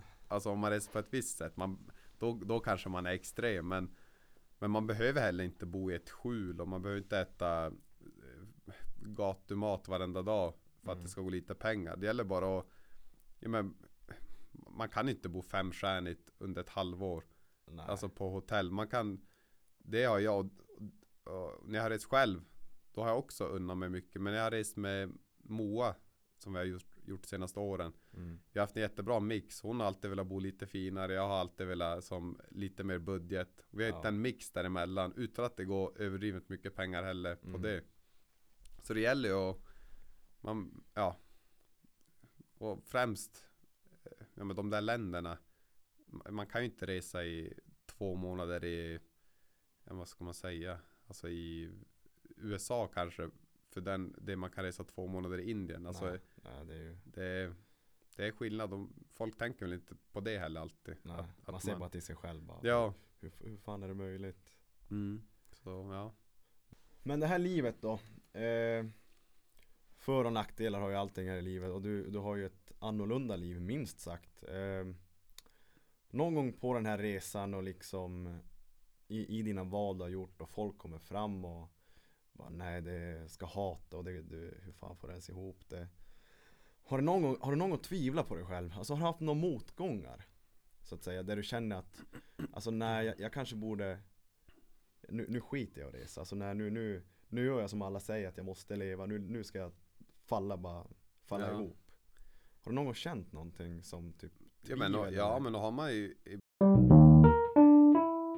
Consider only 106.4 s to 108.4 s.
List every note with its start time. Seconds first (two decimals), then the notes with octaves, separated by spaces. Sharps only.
106.61 G3
106.75 B1
106.90 D#2
107.24 A#4
107.56 D4
107.95 E4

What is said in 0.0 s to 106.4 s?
Alltså om man reser på ett visst sätt. Man, då, då kanske man är extrem. Men, men man behöver heller inte bo i ett skjul och man behöver inte äta eh, gatumat varenda dag för att Mm. det ska gå lite pengar. Det gäller bara att ja, men, man kan inte bo femstjärnigt under ett halvår. Nej. Alltså på hotell. Man kan Det har jag och, När jag har rest själv Då har jag också unnat mig mycket. Men när jag har rest med Moa Som vi har gjort, gjort senaste åren. mm. Vi har haft en jättebra mix. Hon har alltid velat bo lite finare. Jag har alltid velat som lite mer budget. Vi har Ja. hittat en mix däremellan. Utan att det går överdrivet mycket pengar heller på Mm. det. Så det gäller ju att man, ja. Och främst eh, ja, men de där länderna. Man kan ju inte resa i två månader i, ja, vad ska man säga, alltså i USA kanske. För den, det man kan resa två månader i Indien. Alltså nej, nej, det är ju det, det är skillnad. De, folk tänker väl inte på det heller alltid. Nej, Att- att man ser bara till sig själv bara Ja. hur, hur fan är det möjligt? Mm. Så ja. Men det här livet då eh, för och nackdelar har ju allting här i livet och du, du har ju ett annorlunda liv minst sagt eh, Någon gång på den här resan och liksom i, i dina val du har gjort och folk kommer fram och bara, Nej det ska hata och det, du, hur fan får det ens ihop det Har du någon gång, har du någon gång tvivlat på dig själv? Alltså har du haft några motgångar? Så att säga, där du känner att Alltså nej, jag, jag kanske borde nu, nu skiter jag i att resa, Alltså nej, nu, nu, nu gör jag som alla säger att jag måste leva. Nu, nu ska jag falla bara, falla Ja. ihop. Har du någon gång känt någonting som typ Ja men, då, ja men då har man ju,